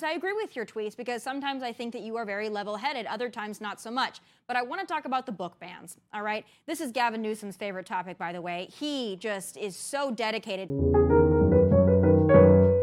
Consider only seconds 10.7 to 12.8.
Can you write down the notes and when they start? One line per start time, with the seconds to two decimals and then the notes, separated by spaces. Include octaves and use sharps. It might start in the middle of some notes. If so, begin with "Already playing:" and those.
Already playing: C#3
10.79 E2
10.94 G#4
11.10 D#3 A#4
11.31 A#4
11.41 F#2
11.52 B4
11.71 F#2 C#5
11.87 B4
12.03 D#3 B4
12.29 C#5
12.34 F#2 B4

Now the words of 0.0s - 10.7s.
I agree with your tweets because sometimes I think that you are very level headed, other times not so much. But I want to talk about the book bans, all right? This is Gavin Newsom's favorite topic, by the way. He just is so dedicated